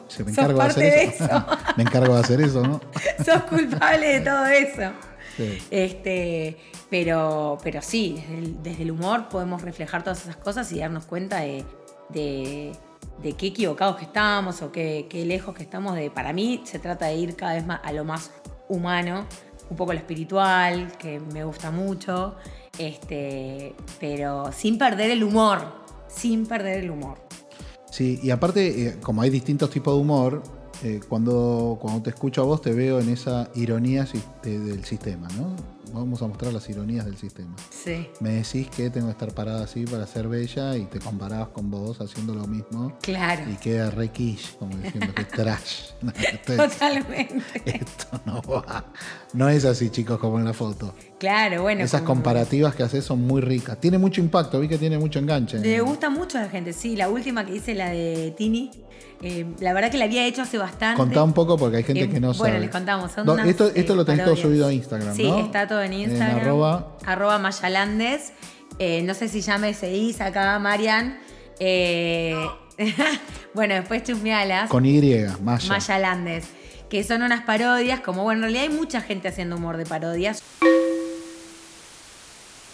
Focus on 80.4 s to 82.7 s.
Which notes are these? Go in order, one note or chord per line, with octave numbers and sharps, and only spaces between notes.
E4 C5